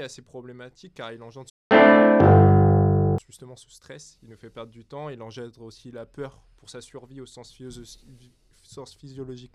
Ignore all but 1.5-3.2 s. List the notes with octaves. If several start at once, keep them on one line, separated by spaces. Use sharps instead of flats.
A3 C4 D4 E4
G1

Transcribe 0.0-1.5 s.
assez problématique car il engendre